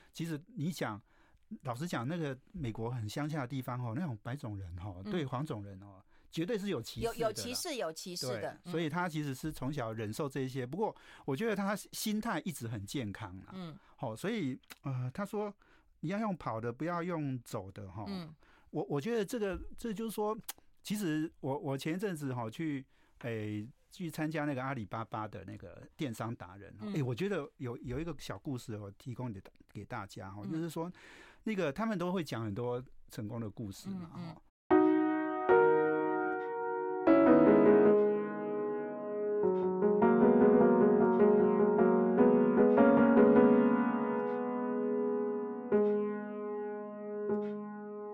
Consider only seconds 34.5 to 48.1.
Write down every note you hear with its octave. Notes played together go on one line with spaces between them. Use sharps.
D#4 F#4
F#4 A#4
C#4 E4
B3 D#4
G#3
G#3
G#3
F#3
F#3
G#3
F#3 A#3
G#3 B3
G#3 B3
B3
F#3 A#3
G#3
F#3 A#3
G#3
F#3
G#3
F#3 A#3
G#3 B3
G#3 B3
A#3 C#4
A#3 C#4
G#3 B3
G#3 B3
G#3
G#3